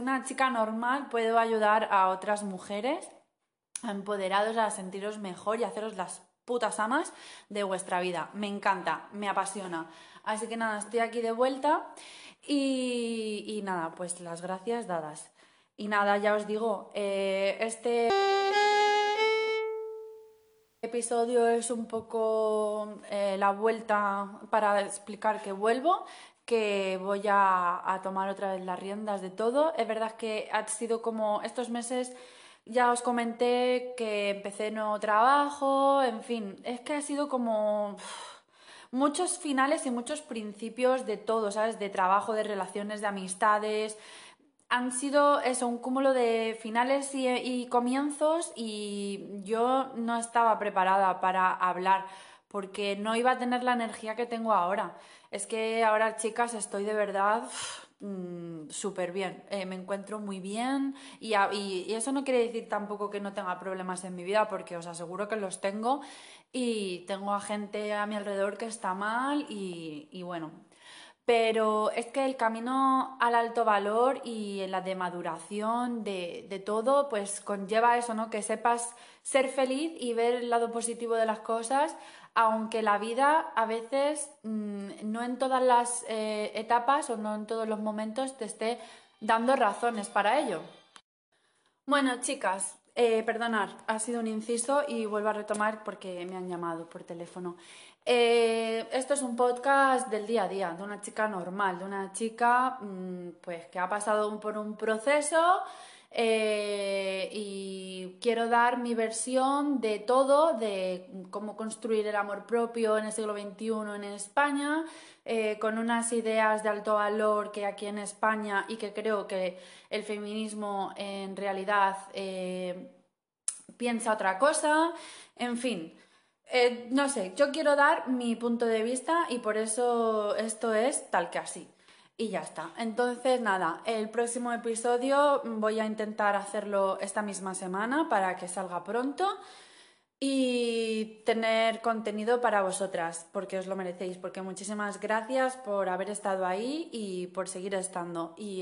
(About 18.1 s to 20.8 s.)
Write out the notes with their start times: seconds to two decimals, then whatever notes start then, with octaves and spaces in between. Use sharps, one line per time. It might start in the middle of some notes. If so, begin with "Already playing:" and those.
Already playing: G4
18.52 G#4
19.17 A4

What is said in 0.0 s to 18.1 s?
una chica normal, puedo ayudar a otras mujeres empoderados a sentiros mejor y haceros las putas amas de vuestra vida. Me encanta, me apasiona. Así que nada, estoy aquí de vuelta y, nada, pues las gracias dadas. Y nada, ya os digo, eh, este